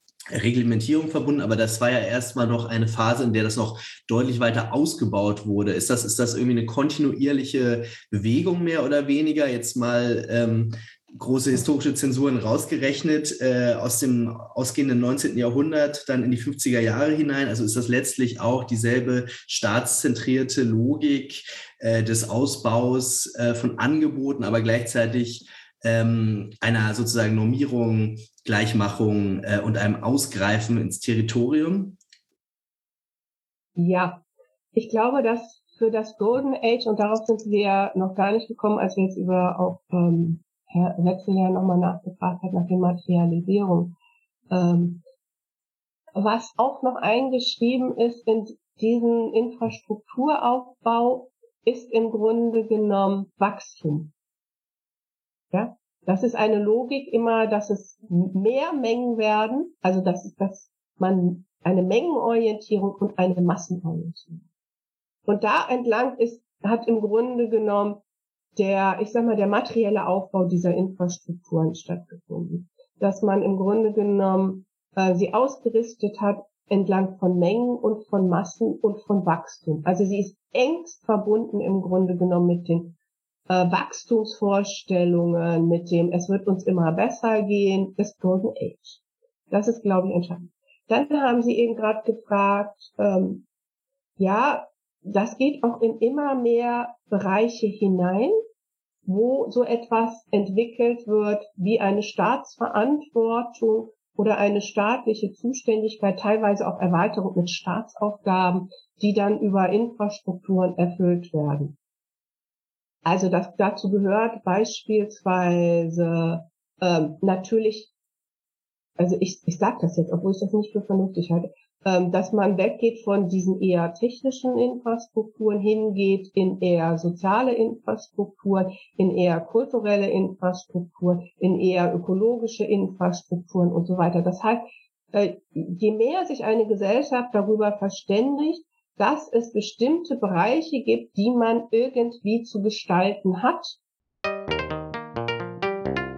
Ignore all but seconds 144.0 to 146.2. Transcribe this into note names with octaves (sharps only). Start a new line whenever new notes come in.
G3 D#5
D#2 A#4
C5
D#3
A#3
A#2
A#4
F3
G3 G4
C2
F4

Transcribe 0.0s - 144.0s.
Reglementierung verbunden, aber das war ja erstmal noch eine Phase, in der das noch deutlich weiter ausgebaut wurde. Ist das, ist das irgendwie eine kontinuierliche Bewegung mehr oder weniger? Jetzt mal ähm, große historische Zensuren rausgerechnet äh, aus dem ausgehenden 19. Jahrhundert dann in die 50er Jahre hinein. Also ist das letztlich auch dieselbe staatszentrierte Logik äh, des Ausbaus äh, von Angeboten, aber gleichzeitig ähm, einer sozusagen Normierung, Gleichmachung äh, und einem Ausgreifen ins Territorium? Ja, ich glaube, dass für das Golden Age, und darauf sind wir noch gar nicht gekommen, als wir jetzt über auch ähm, Herr Wetzel ja nochmal nachgefragt hat nach der Materialisierung, ähm, was auch noch eingeschrieben ist in diesen Infrastrukturaufbau, ist im Grunde genommen Wachstum. Ja, das ist eine Logik immer, dass es mehr Mengen werden, also dass, dass man eine Mengenorientierung und eine Massenorientierung. Und da entlang ist, hat im Grunde genommen der, ich sag mal, der materielle Aufbau dieser Infrastrukturen stattgefunden. Dass man im Grunde genommen äh, sie ausgerüstet hat entlang von Mengen und von Massen und von Wachstum. Also sie ist engst verbunden im Grunde genommen mit den äh, Wachstumsvorstellungen, mit dem es wird uns immer besser gehen, des Golden Age. Das ist, glaube ich, entscheidend. Dann haben Sie eben gerade gefragt, ähm, ja, das geht auch in immer mehr Bereiche hinein, wo so etwas entwickelt wird wie eine Staatsverantwortung oder eine staatliche Zuständigkeit, teilweise auch Erweiterung mit Staatsaufgaben, die dann über Infrastrukturen erfüllt werden. Also das, dazu gehört beispielsweise ähm, natürlich, also ich, ich sage das jetzt, obwohl ich das nicht für vernünftig halte, dass man weggeht von diesen eher technischen Infrastrukturen, hingeht in eher soziale Infrastrukturen, in eher kulturelle Infrastrukturen, in eher ökologische Infrastrukturen und so weiter. Das heißt, äh, je mehr sich eine Gesellschaft darüber verständigt, dass es bestimmte Bereiche gibt, die man irgendwie zu gestalten hat,